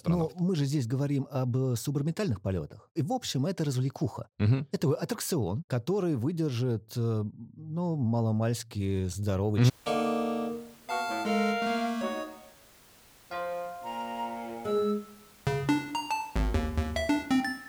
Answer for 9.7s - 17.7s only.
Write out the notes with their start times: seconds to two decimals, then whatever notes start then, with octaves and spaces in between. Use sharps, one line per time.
9.86 D3 A#3 D#4 C#6
10.89 A#3 B3 F#4 F5 A5 F6
11.08 A2
11.25 G#3 A4 A#4 F5
11.62 A3 A#3
12.01 D#4 F#4 C#5
13.31 F3 C5 F5
13.84 A#2 A#5
14.65 G#3 E6
15.47 C#3
15.69 D4
15.95 A#5
16.11 A5
16.36 G#1
16.54 D#2
16.77 D#2
16.96 E5
17.09 D4
17.31 C4
17.45 A6